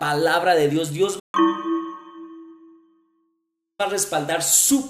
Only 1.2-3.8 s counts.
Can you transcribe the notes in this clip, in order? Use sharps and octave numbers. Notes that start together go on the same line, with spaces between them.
E4 C#6 D#6